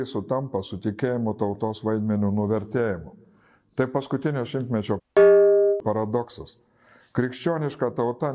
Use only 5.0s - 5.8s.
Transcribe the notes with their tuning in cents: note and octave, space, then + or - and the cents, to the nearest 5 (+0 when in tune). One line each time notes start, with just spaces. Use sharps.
G4 +40 D#5 +0